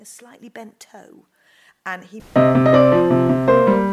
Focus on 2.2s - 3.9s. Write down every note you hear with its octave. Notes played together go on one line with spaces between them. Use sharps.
C3 D#5
C3
D#5
C4 D5
F3
C3
C3
A#3 C5
G3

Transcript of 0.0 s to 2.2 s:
a slightly bent toe, and he